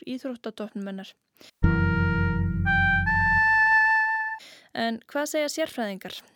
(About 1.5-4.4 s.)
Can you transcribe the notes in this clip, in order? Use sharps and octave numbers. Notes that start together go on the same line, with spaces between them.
F1 F#2 E3 A#4
G5
A5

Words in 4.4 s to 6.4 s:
En hvað segja sérfræðingar?